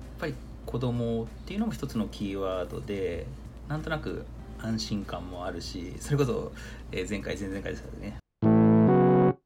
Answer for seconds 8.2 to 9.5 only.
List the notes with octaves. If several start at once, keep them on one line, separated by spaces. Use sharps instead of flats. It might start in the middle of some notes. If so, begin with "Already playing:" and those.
A2 E3 A3
C#3 F#3 B3 F#4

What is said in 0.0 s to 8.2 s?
ぱり子供っていうのも一つのキーワードで、なんとなく安心感もあるし、それこそ、えー前回前々回ですよね。